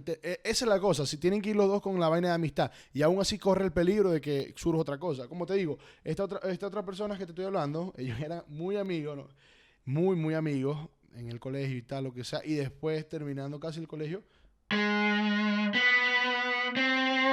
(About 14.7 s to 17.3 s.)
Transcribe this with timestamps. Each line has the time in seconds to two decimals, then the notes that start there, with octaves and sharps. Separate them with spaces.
14.72 G#3
15.75 B3
16.77 C4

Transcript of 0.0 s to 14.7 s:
E, esa es la cosa, si tienen que ir los dos con la vaina de amistad y aún así corre el peligro de que surja otra cosa. Como te digo, esta otra, esta otra persona que te estoy hablando, ellos eran muy amigos, ¿no? muy, muy amigos en el colegio y tal, lo que sea, y después terminando casi el colegio,